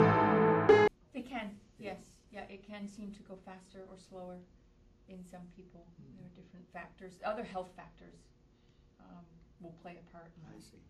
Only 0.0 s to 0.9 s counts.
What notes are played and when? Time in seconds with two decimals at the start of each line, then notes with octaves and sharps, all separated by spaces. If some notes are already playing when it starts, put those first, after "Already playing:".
Already playing: A1 G#2 E3 A4
0.69 G#4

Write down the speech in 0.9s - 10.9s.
They can, Yeah. yes. Yeah, it can seem to go faster or slower in some people. Mhm. There are different factors. Other health factors um, will play a part in I that, see.